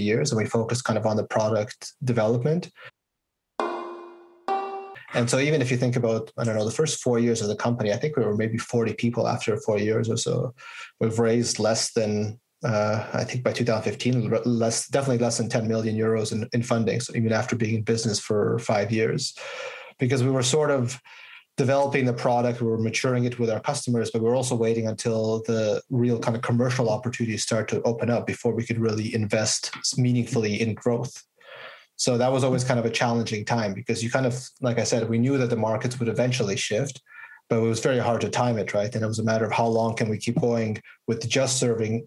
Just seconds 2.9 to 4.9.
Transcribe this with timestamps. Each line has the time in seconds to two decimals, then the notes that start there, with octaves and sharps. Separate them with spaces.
3.60 F4
4.48 G4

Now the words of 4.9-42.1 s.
And so even if you think about, I don't know, the first four years of the company, I think we were maybe 40 people after four years or so. We've raised less than uh, I think by 2015, less definitely less than 10 million euros in, in funding. So even after being in business for five years, because we were sort of developing the product, we were maturing it with our customers, but we we're also waiting until the real kind of commercial opportunities start to open up before we could really invest meaningfully in growth. So that was always kind of a challenging time because you kind of, like I said, we knew that the markets would eventually shift, but it was very hard to time it, right? And it was a matter of how long can we keep going with just serving